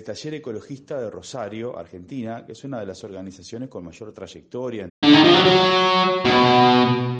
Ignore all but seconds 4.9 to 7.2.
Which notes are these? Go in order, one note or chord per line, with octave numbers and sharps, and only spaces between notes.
D3
D#3
F3
F#3
F#3
B2